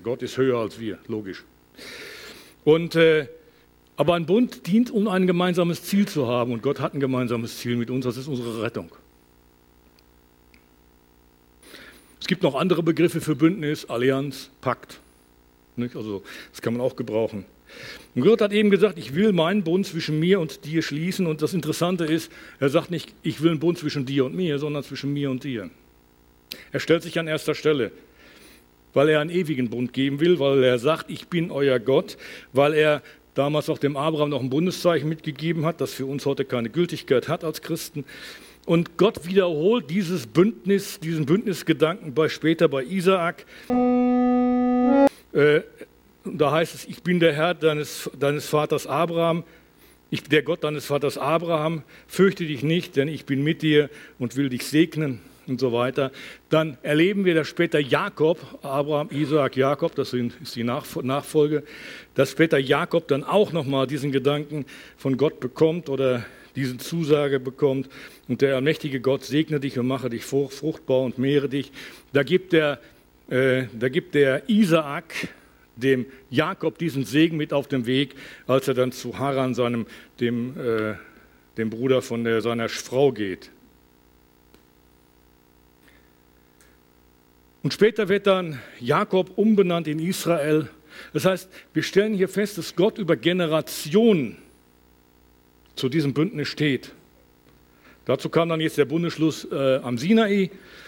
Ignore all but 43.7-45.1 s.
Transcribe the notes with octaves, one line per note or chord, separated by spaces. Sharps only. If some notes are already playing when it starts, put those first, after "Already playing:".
Already playing: B3
C#4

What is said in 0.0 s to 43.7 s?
Gott ist höher als wir, logisch. Und äh, aber ein Bund dient, um ein gemeinsames Ziel zu haben. Und Gott hat ein gemeinsames Ziel mit uns, das ist unsere Rettung. Es gibt noch andere Begriffe für Bündnis, Allianz, Pakt. Nicht? Also das kann man auch gebrauchen. Und Gott hat eben gesagt, ich will meinen Bund zwischen mir und dir schließen. Und das Interessante ist, er sagt nicht, ich will einen Bund zwischen dir und mir, sondern zwischen mir und dir. Er stellt sich an erster Stelle, weil er einen ewigen Bund geben will, weil er sagt, ich bin euer Gott, weil er damals auch dem Abraham noch ein Bundeszeichen mitgegeben hat, das für uns heute keine Gültigkeit hat als Christen. Und Gott wiederholt dieses Bündnis, diesen Bündnisgedanken bei, später bei Isaak.